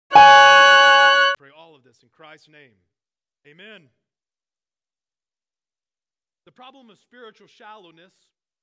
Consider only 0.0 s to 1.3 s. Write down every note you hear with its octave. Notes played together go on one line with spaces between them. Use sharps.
C#5 G#5 F#6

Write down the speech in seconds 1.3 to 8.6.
pray all of this in Christ's name. Amen. The problem of spiritual shallowness